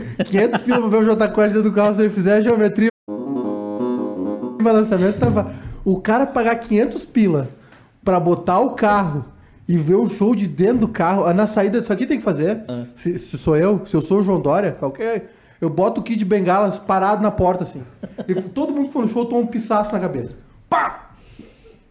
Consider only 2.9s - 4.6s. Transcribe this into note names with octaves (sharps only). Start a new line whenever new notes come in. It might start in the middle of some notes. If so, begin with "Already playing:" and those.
G#2
B2
C#3
B2
G#2
B2
G#2
F#2
G#2
B2